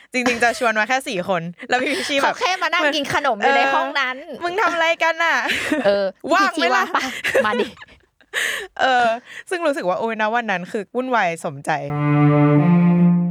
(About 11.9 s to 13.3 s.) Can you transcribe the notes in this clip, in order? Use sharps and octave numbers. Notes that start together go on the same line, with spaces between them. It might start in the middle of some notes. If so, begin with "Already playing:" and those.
Already playing: D3
F3